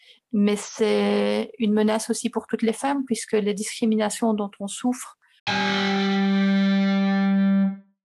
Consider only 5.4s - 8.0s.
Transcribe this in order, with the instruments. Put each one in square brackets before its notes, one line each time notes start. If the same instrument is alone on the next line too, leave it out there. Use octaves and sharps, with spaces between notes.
[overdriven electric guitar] G3 G#5